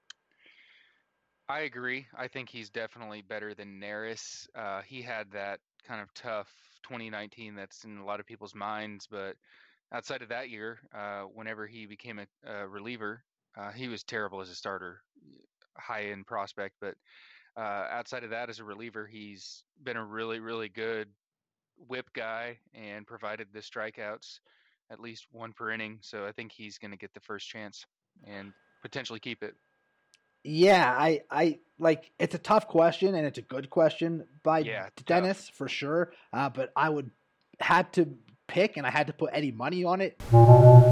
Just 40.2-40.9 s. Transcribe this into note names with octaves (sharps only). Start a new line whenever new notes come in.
A#2
B2
B2